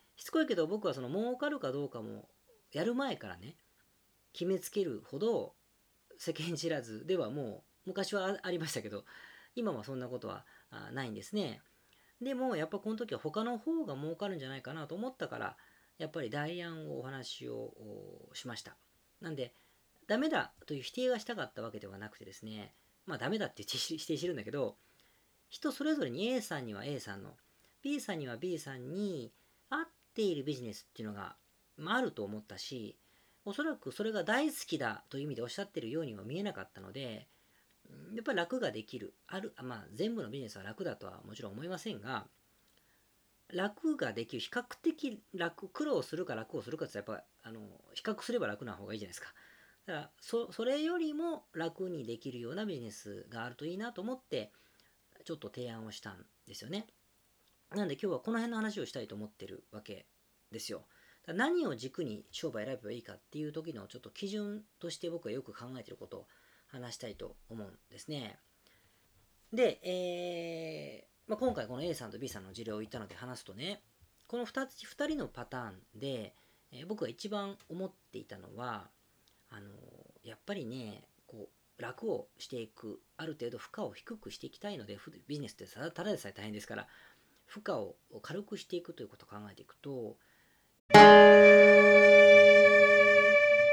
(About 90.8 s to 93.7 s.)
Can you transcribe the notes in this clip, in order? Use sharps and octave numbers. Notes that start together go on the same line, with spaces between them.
G#3 D5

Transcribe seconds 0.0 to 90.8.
しつこいけど僕はその儲かるかどうかもやる前からね、決めつけるほど世間知らずではもう昔はありましたけど、今はそんなことはないんですね。でもやっぱこの時は他の方が儲かるんじゃないかなと思ったから、やっぱり代案をお話をしました。なんで、ダメだという否定がしたかったわけではなくてですね、まあダメだって否定してるんだけど、人それぞれに A さんには A さんの、B さんには B さんに 合っているビジネスっていうのが、まあ、あると思ったし、おそらくそれが大好きだという意味でおっしゃってるようには見えなかったので、やっぱり楽ができる。ある、まあ全部のビジネスは楽だとはもちろん思いませんが、楽ができる、比較的楽、苦労するか楽をするかってやっぱ、あの、比較すれば楽な方がいいじゃないですか。だからそ、それよりも楽にできるようなビジネスがあるといいなと思って、ちょっと提案をしたんですよね。なんで今日はこの辺の話をしたいと思ってるわけですよ。何を軸に商売選べばいいかっていう時のちょっと基準として僕はよく考えてること話したいと思うんですね。で、えーまあ、今回この A さんと B さんの事例を言ったので話すとね、この2つ、2人のパターンで、えー、僕が一番思っていたのは、あのやっぱりね、こう、楽をしていく、ある程度負荷を低くしていきたいので、ビジネスってただでさえ大変ですから、負荷を軽くしていくということを考えていくと、